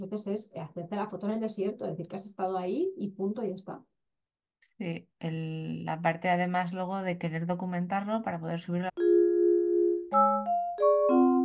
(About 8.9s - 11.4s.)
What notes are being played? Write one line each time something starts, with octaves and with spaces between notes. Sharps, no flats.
F4 G#4
G#3 C#5 G#5 E6
F5
G#4 D5 C#6
C4 F4 F#5